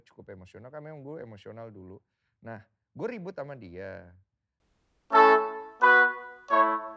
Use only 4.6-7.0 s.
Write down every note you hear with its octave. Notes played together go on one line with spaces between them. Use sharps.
A3 C#4 E4 A4
B3 F#4 B4
A3 E4 C#5